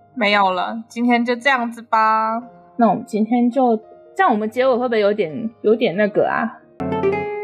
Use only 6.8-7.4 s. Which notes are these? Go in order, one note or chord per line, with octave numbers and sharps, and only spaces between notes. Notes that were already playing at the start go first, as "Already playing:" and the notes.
Already playing: F#2 D3 F#3 A3 C4
A4
G4
G#4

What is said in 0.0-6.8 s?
没有了，今天就这样子吧。那我们今天就这样，我们结尾会不会有点有点那个啊？